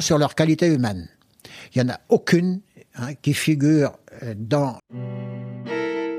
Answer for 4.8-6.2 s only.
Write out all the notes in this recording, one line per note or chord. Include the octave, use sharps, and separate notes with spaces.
B2 G3
E4 A4 A#4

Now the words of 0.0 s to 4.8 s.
sur leur qualité humaine. Il n'y en a aucune hein, qui figure euh, dans